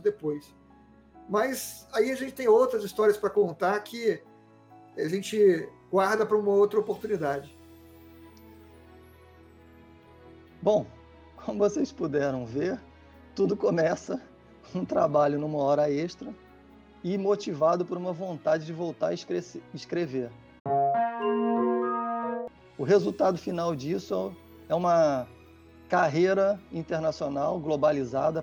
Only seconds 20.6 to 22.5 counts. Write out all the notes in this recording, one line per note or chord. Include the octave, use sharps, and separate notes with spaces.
C#3 F5
A#3
G#4 C6 F7
F#4 B4 C6
D#6
B4 E5